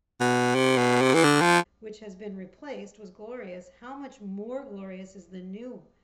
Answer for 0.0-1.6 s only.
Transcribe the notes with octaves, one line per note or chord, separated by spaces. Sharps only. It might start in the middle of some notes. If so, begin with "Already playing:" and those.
B2
C3
B2
C3
E3
D3
F3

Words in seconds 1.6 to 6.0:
which has been replaced, was glorious, how much more glorious is the new,